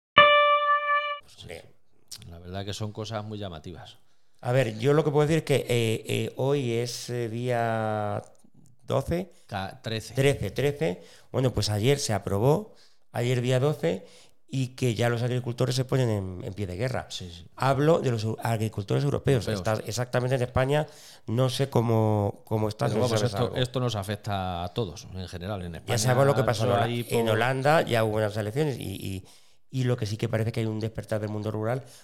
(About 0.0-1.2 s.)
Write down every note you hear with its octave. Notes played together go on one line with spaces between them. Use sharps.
D5